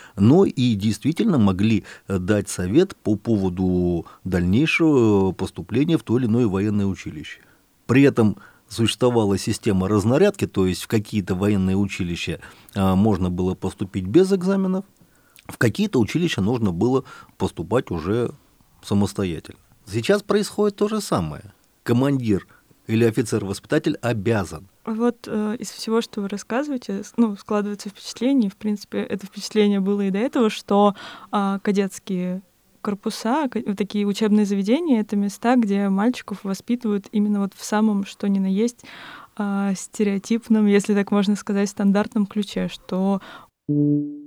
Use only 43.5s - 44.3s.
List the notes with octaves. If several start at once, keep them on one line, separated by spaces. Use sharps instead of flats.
D3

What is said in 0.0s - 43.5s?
но и действительно могли дать совет по поводу дальнейшего поступления в то или иное военное училище. При этом существовала система разнарядки, то есть в какие-то военные училища а, можно было поступить без экзаменов, в какие-то училища нужно было поступать уже самостоятельно. Сейчас происходит то же самое. Командир или офицер-воспитатель обязан. Вот э, из всего, что вы рассказываете, ну, складывается впечатление, в принципе, это впечатление было и до этого, что э, кадетские корпуса, такие учебные заведения, это места, где мальчиков воспитывают именно вот в самом, что ни на есть, а, стереотипном, если так можно сказать, стандартном ключе, что